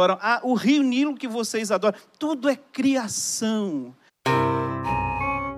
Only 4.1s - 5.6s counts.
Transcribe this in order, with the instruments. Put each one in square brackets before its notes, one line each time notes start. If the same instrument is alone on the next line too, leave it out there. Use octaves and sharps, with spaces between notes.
[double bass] G2 E4 [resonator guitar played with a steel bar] C3 [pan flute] A#4
[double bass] B1 F#2 [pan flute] G#5 [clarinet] A#5
[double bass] C#4 [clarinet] C#6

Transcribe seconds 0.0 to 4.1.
o rio Nilo que vocês adoram, tudo é criação.